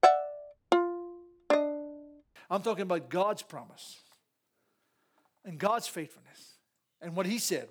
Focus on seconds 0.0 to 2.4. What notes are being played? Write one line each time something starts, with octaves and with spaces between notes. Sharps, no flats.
D5 E5 F#5
F4
D4 D#5